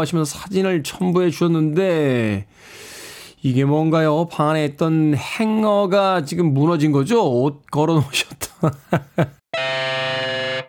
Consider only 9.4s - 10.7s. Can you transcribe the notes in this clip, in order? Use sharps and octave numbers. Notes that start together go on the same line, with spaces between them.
C5 E5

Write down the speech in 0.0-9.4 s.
하시면서 사진을 첨부해 주셨는데 이게 뭔가요? 방 안에 있던 행어가 지금 무너진 거죠? 옷 걸어 놓으셨던.